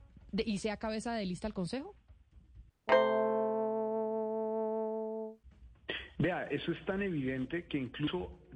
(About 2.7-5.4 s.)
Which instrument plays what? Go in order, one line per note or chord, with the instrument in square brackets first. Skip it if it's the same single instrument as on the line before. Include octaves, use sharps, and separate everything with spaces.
[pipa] C3 C5 [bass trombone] A3